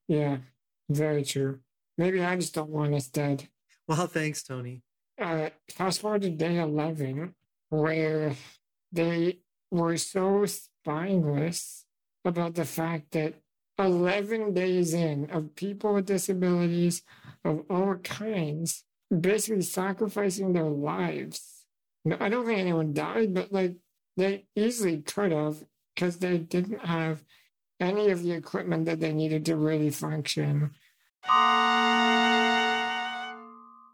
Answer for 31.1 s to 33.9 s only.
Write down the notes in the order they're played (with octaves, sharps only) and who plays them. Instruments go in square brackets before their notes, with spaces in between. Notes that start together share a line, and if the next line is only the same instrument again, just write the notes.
[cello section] A#3 A4 F5 [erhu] F#5 [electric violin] A#5 [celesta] C6 D6 D#6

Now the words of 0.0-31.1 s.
Yeah, very true. Maybe I just don't want us dead. well thanks tony uh, fast forward to day 11, where they were so spineless about the fact that 11 days in of people with disabilities of all kinds basically sacrificing their lives. I don't think anyone died, but like they easily could have because they didn't have any of the equipment that they needed to really function.